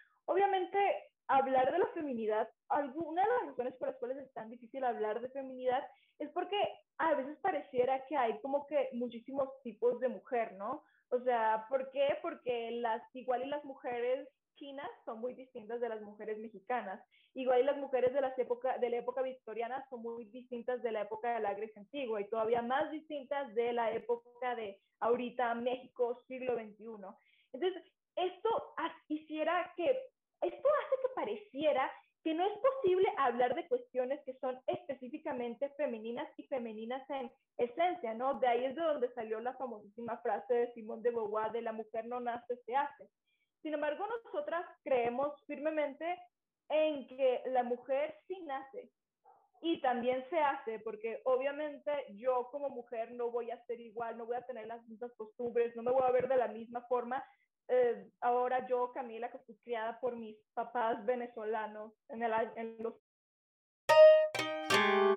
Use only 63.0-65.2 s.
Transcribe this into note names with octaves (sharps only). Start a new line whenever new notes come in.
D#5 A#5
D#4 G5
G#3 A3 G4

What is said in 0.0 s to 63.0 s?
obviamente hablar de la feminidad, alguna de las razones por las cuales es tan difícil hablar de feminidad es porque a veces pareciera que hay como que muchísimos tipos de mujer, ¿no? O sea, ¿por qué? Porque las, igual y las mujeres chinas son muy distintas de las mujeres mexicanas. Igual y las mujeres de, las época, de la época victoriana son muy distintas de la época de la Grecia antigua y todavía más distintas de la época de ahorita México, siglo XXI. Entonces, esto hiciera que, esto hace que pareciera que no es posible hablar de cuestiones que son específicamente femeninas y femeninas en esencia, ¿no? De ahí es de donde salió la famosísima frase de Simón de Beauvoir de la mujer no nace, se hace. Sin embargo, nosotras creemos firmemente en que la mujer sí nace y también se hace, porque obviamente yo como mujer no voy a ser igual, no voy a tener las mismas costumbres, no me voy a ver de la misma forma. Eh, ahora yo, Camila, que fui criada por mis papás venezolanos en, el, en los